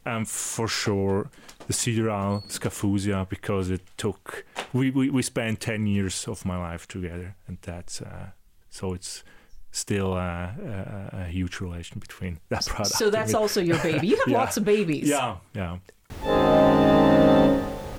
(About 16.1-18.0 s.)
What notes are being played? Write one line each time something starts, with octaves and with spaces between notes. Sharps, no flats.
F#2 D#3 G#3 C4 C#4 A5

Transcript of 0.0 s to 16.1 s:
And for sure, the Sidérale Scafusia because it took we, we, we spent ten years of my life together, and that's uh, so it's still uh, a, a, huge relation between that product. So that's also your baby. You have yeah. lots of babies. Yeah, yeah.